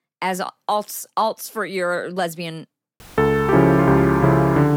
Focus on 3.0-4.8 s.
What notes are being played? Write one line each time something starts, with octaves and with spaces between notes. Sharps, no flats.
C#2 A4
G4
C#3 F3 C#4 E4 A4
F4
C#2 G4
C#3 F3 C#4 E4
D3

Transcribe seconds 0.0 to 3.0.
as alts alts for your lesbian